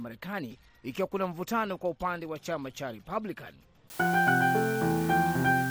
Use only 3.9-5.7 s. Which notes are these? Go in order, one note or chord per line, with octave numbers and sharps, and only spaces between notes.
F3 F#5 F#6
G5 G6
C3 F#5 F#6
G5 G6
A3
E2
F3 G5 G6
C3
G5 G6